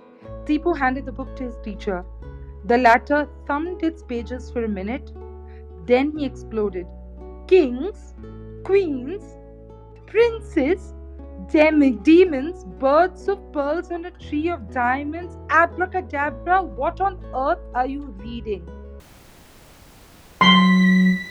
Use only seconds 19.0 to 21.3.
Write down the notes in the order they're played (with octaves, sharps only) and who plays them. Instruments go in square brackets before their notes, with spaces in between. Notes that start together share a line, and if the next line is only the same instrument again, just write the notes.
[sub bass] F#3 [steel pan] C6 [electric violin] B6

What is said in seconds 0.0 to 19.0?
Tipu handed the book to his teacher. The latter thumbed its pages for a minute. Then he exploded kings, queens, princes, dem- demons, birds of pearls on a tree of diamonds, abracadabra. What on earth are you reading?